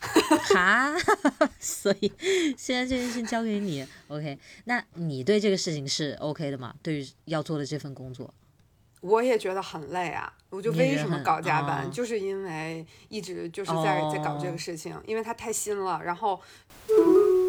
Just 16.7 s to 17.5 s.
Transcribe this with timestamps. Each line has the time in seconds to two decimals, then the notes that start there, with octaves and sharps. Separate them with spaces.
16.89 A4
16.98 E4
17.07 F#4
17.16 G#4
17.24 F#4